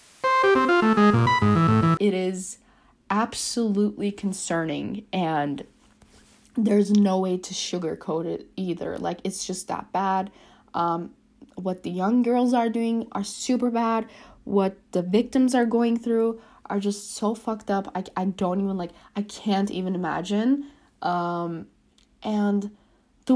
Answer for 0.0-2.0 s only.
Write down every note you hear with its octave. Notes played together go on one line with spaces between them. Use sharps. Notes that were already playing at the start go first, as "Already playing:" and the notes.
C5
G4
C4
F4
A3
G#3
A#2
B5
G#2
E3
A2
E3